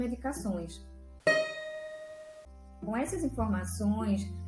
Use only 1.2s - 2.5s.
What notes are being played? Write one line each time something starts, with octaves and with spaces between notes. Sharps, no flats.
D#5